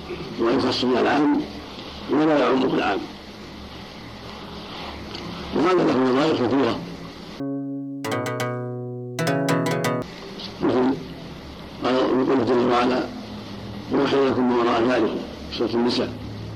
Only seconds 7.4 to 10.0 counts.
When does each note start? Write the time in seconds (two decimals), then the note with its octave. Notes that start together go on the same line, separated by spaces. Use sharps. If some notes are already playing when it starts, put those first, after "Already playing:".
Already playing: C#3
8.04 A2
8.11 B2
8.26 B2
8.40 B2
9.19 E3
9.27 C#3
9.48 B2 E3
9.66 C#3 E3
9.84 B2